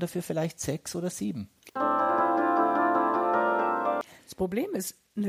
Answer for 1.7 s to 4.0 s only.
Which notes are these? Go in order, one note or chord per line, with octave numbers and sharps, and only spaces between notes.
A2 G3 C4 D4
C4 E4
F4
C4 E4
D4 F4
D3 A3 E4 G4
D4 F4
C4 E4
D4 F4
A2 G3 A#4 D5
C5 E5
D5 F5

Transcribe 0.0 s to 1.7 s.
dafür vielleicht sechs oder sieben.